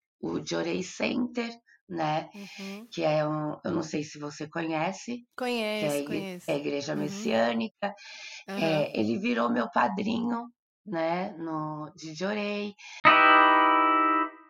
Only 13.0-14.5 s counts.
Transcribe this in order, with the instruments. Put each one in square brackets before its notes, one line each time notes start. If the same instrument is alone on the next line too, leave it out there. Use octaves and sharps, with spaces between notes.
[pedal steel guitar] D#4 E4 G4 B4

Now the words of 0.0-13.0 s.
o Jorei Center, né? Uhum. Que é um, eu não sei se você conhece, que é Conheço, conheço. é a igreja Uhum. messiânica. Aham. É, ele virou meu padrinho, né? No, de Jorei.